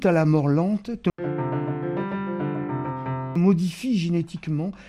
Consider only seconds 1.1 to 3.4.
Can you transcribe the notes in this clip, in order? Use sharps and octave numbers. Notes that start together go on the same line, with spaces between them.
F3
D3
C3
D3
D3
F3
G3
G3
F3
D3
D3
C3
C3
C3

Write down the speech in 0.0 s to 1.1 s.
à la mort lente, te